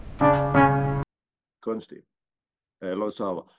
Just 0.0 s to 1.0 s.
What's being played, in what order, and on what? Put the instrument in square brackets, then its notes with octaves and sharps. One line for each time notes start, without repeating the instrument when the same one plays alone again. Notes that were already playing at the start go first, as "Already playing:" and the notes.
[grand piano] C#3 [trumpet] D4
[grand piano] C#3 [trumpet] C#4